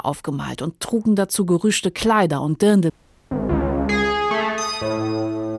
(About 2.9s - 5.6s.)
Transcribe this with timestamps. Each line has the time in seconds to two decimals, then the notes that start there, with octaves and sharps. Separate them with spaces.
3.31 G#1
3.49 C#2
3.89 G#4
4.31 A3
4.58 D#6
4.81 A2